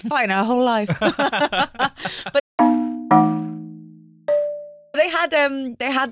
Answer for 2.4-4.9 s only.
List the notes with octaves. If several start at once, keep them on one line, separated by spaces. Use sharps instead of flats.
B3 D#4 F5
E3 A3 D#4 F#5
D5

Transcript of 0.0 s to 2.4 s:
fighting her whole life. but